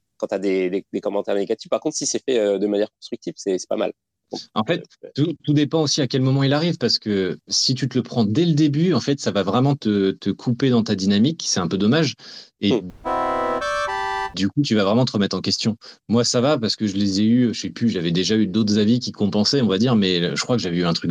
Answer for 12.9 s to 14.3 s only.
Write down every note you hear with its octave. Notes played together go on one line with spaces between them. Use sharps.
B2 B3 C4 E4
D5 C#6 D6 E6 G6
G4 A5 B5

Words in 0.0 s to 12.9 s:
quand des, des, des, commentaires négatifs. Par contre, si c'est fait de manière constructive, c'est pas mal. En fait, tout, dépend aussi à quel moment il arrive, parce que si tu te le prends dès le début, en fait, ça va vraiment te, couper dans ta dynamique, c'est un peu dommage, et hmm.